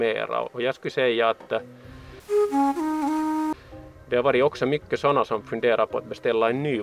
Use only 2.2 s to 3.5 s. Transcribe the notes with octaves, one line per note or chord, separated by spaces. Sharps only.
G#4
C#4
F4
D#4
C#4
D#4